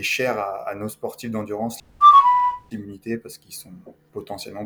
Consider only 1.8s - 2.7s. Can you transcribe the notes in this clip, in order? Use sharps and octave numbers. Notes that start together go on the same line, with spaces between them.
D6
C#6
B5